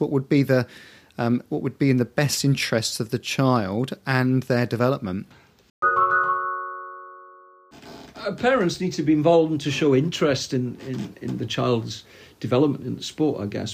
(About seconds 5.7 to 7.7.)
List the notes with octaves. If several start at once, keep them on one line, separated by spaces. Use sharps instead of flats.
F#4 A#4 C#5 D#6 F#6
C#6 E6
D#6 F#6
C#6 E6